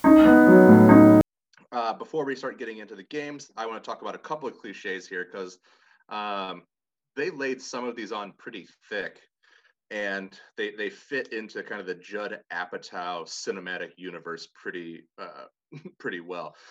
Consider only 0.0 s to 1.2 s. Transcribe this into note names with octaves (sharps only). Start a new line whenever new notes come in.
D#4
B3
F#3
A2
D#4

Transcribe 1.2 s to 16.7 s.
Uh, before we start getting into the games, I want to talk about a couple of cliches here because um, they laid some of these on pretty thick and they they fit into kind of the Judd Apatow cinematic universe pretty uh, pretty well.